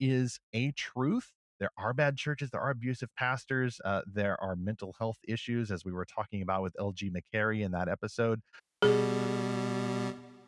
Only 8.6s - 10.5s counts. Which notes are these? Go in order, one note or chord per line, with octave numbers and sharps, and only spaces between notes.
B2 G3 G#4